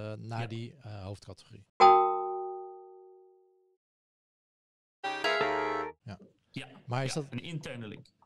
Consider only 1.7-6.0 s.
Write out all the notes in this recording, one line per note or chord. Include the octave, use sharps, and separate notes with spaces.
F#4 A#4 G5 A5 D#6
C#3 D#4 G4
F3 B3 G#4 A#4 E5 F5
D#2 A4 A#4